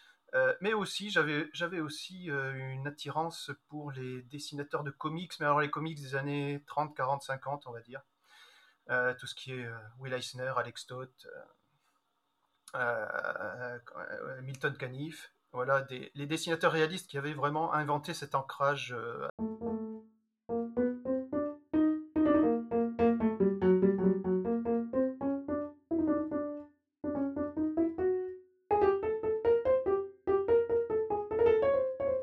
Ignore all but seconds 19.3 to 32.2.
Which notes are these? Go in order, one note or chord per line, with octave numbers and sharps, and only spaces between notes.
A3
A#3
A3
A#3
B3
C4
D4
D#4
D#4
D4
D#4
A#3
A#3
A#3
A3
G3
F#3
G3
F#3
G3
F#3
A#3
A#3
C4
C#4
D4
E4
D#4
D4
D#4
D4
D4
C#4
D4
D#4
E4
F#4
G#4
G4
A4
A4
A#4
C5
G4
G4
A#4
A#4
A4
G#4
A4
A#4
A4
C#5
C5
C#5
C5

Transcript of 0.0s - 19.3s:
Euh, mais aussi, j'avais aussi une attirance pour les dessinateurs de comics, mais alors les comics des années 30, 40, 50, on va dire. tout ce qui est Will Eisner, Alex euh, euh, Milton Caniff, voilà, les dessinateurs réalistes qui avaient vraiment inventé cet ancrage euh,